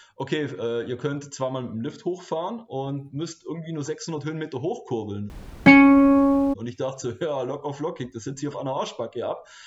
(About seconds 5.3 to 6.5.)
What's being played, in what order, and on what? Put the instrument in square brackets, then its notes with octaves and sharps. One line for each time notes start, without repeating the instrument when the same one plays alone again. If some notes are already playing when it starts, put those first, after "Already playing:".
[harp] C#4 C#7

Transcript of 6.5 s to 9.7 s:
Und ich dachte so, ja, lock auf lockig, das sitze ich auf einer Arschbacke ab.